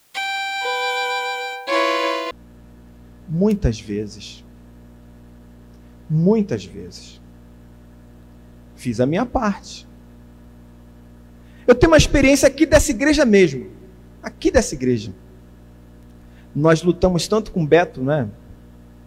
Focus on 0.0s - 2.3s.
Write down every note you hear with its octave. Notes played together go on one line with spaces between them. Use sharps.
G5
B4
E4 F4 B4 C#5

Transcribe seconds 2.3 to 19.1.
Muitas vezes. Muitas vezes. Fiz a minha parte. Eu tenho uma experiência aqui dessa igreja mesmo. Aqui dessa igreja. Nós lutamos tanto com Beto, né?